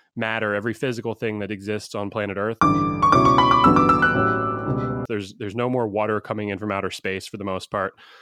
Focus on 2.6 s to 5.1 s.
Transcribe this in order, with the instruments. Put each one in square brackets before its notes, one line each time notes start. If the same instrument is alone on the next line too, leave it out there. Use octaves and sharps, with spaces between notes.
[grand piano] A1 G2 D3 [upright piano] D6
[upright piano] C#6
[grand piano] C#2 B2 F#3 C#4 E4 [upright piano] D6
[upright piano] C#6
B5
D6
[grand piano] A1 G2 D3 F#3 B3 [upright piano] E6
[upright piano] D6
E6
F#6
[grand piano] A2 F#3 C#4 G4
C#2 B2 G3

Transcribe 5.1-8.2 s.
There's there's no more water coming in from outer space for the most part.